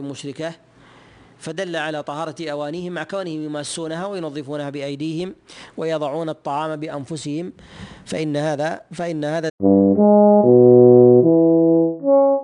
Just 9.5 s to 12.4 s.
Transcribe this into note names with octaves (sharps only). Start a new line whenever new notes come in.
G2
G#3
B2
E3
C#4